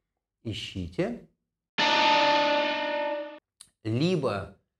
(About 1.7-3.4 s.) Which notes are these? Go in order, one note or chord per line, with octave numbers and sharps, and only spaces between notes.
D4 D#4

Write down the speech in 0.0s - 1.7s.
Ищите.